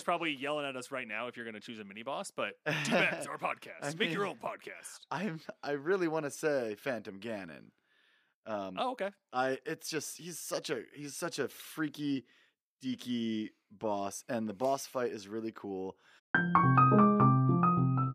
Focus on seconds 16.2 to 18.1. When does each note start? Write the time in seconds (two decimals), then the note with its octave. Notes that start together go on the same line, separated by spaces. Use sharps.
16.34 F3 G6
16.55 C#6
16.63 C3
16.77 D#6
16.92 G#3
16.98 D6
17.20 C3 D6
17.49 F3
17.63 D#6
17.77 C3
17.97 E6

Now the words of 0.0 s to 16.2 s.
probably yelling at us right now if you're going to choose a mini boss, but too bad it's our podcast. I Make your own podcast. I'm. I really want to say Phantom Ganon. Um, Oh, okay. I it's just he's such a he's such a freaky deaky boss and the boss fight is really cool.